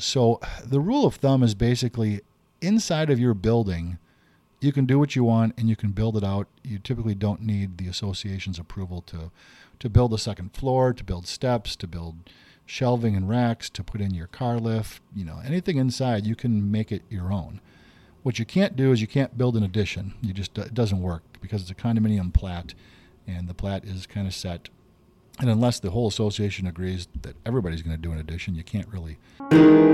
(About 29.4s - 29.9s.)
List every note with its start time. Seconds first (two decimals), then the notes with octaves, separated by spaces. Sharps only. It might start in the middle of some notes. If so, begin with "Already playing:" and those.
Already playing: C#4
29.51 D#3 E3 G#3 D#4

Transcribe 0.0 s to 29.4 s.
So, the rule of thumb is basically inside of your building, you can do what you want and you can build it out. You typically don't need the association's approval to to build a second floor, to build steps, to build shelving and racks, to put in your car lift, you know, anything inside, you can make it your own. What you can't do is you can't build an addition. You just it doesn't work because it's a condominium plat and the plat is kind of set. And unless the whole association agrees that everybody's going to do an addition, you can't really